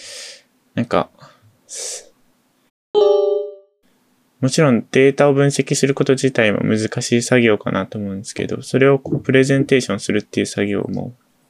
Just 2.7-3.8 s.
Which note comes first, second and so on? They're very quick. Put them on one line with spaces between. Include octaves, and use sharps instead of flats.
G#4 G4 D5